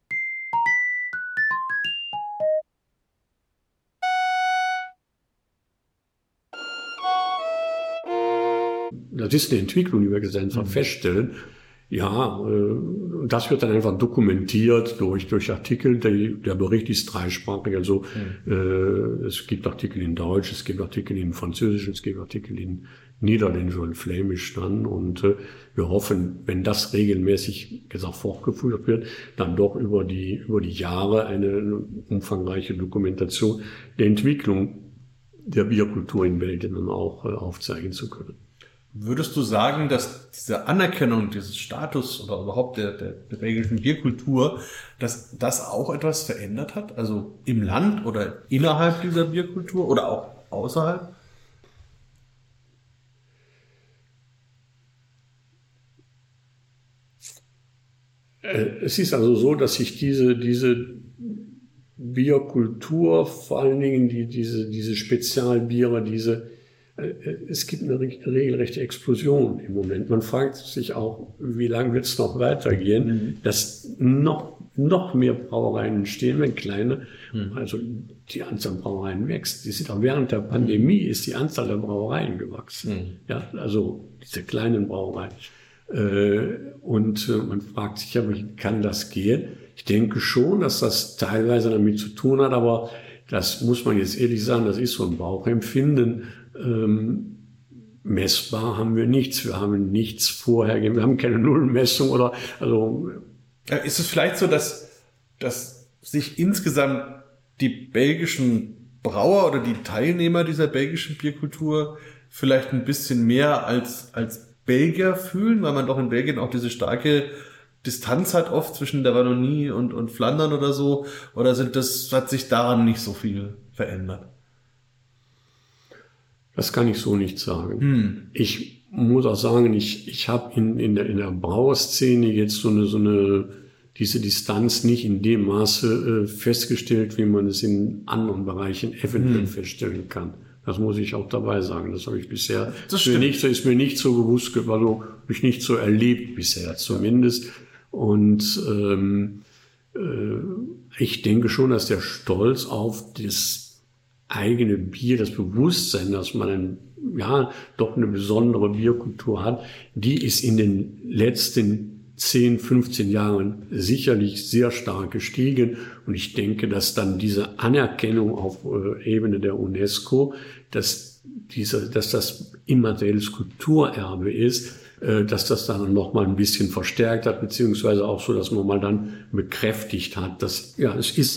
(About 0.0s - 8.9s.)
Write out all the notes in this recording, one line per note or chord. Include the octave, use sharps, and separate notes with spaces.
C7
A#5
B6
F#6
A6
C6
G#6
F7
G#5
D#5
F#5
F6
F#5 C#6
E5
F4 A#4